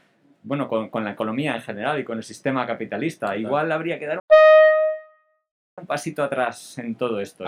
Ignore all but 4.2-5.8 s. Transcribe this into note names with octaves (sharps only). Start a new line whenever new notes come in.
D#5